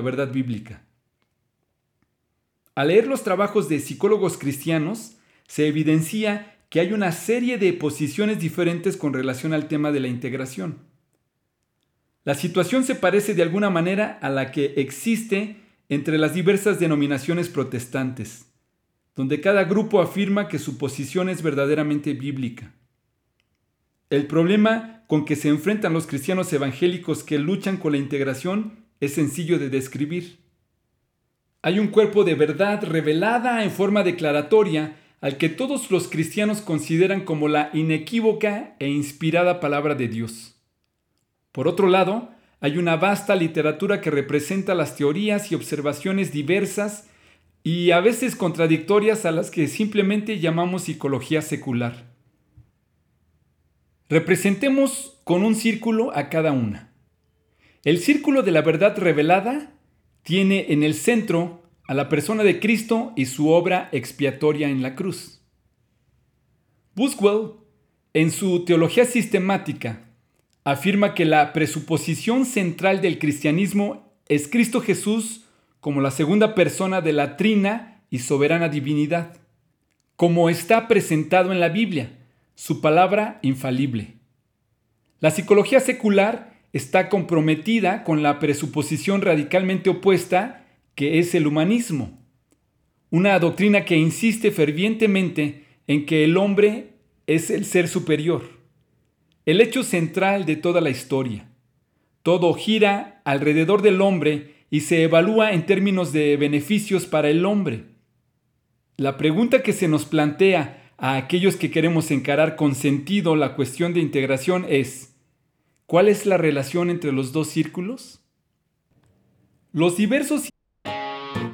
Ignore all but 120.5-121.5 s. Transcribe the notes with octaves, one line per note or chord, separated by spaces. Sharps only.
C#3 D#5 G#5
A#2 F3 A3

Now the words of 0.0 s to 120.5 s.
verdad bíblica. Al leer los trabajos de psicólogos cristianos, se evidencia que hay una serie de posiciones diferentes con relación al tema de la integración. La situación se parece de alguna manera a la que existe entre las diversas denominaciones protestantes, donde cada grupo afirma que su posición es verdaderamente bíblica. El problema con que se enfrentan los cristianos evangélicos que luchan con la integración es sencillo de describir. Hay un cuerpo de verdad revelada en forma declaratoria al que todos los cristianos consideran como la inequívoca e inspirada palabra de Dios. Por otro lado, hay una vasta literatura que representa las teorías y observaciones diversas y a veces contradictorias a las que simplemente llamamos psicología secular. Representemos con un círculo a cada una. El círculo de la verdad revelada tiene en el centro a la persona de Cristo y su obra expiatoria en la cruz. Buswell, en su Teología Sistemática, afirma que la presuposición central del cristianismo es Cristo Jesús como la segunda persona de la trina y soberana divinidad, como está presentado en la Biblia, su palabra infalible. La psicología secular está comprometida con la presuposición radicalmente opuesta que es el humanismo, una doctrina que insiste fervientemente en que el hombre es el ser superior, el hecho central de toda la historia. Todo gira alrededor del hombre y se evalúa en términos de beneficios para el hombre. La pregunta que se nos plantea a aquellos que queremos encarar con sentido la cuestión de integración es, ¿cuál es la relación entre los dos círculos? Los diversos